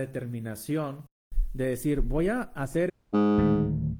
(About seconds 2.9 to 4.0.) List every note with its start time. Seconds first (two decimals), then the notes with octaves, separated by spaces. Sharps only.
3.13 G#2
3.38 D1 D#3 A3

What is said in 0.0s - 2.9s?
determinación de decir, voy a hacer